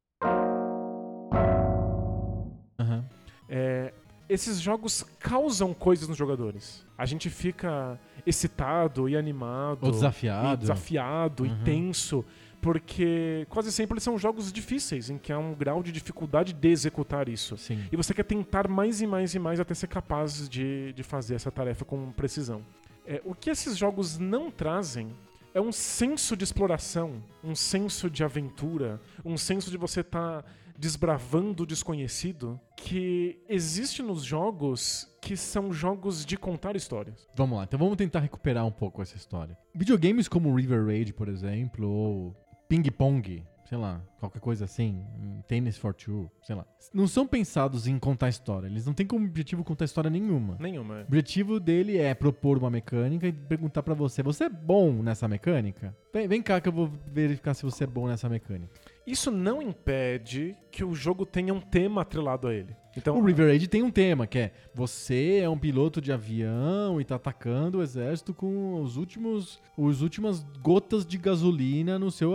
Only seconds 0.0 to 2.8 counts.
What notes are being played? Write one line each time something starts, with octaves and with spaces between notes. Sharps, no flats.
F#3 A#3 D#4 A#4 C5
G#1 F2 A#2 F#3 F4 E5